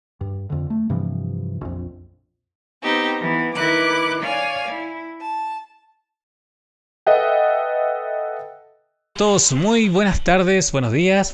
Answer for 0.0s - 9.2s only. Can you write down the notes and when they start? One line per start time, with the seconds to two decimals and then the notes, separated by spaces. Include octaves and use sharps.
0.21 G2
0.50 F2 D3
0.70 A3
0.90 G2 C3 E3 F3
1.61 A#1 F2
2.83 B3 C4 D#4 G4
3.21 E3 B3
3.55 D#3 E4 B4 D6 F#6
4.22 C#5 D5 F5 G#5
4.70 E4
5.20 A5
7.06 A4 B4 D#5 E5 F#5 G5